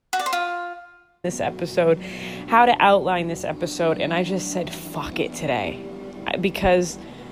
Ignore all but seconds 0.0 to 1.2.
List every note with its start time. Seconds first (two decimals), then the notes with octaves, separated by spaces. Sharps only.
0.13 F#4
0.19 D5
0.26 C5
0.33 F4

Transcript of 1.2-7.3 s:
this episode, how to outline this episode. And I just said, fuck it today. Because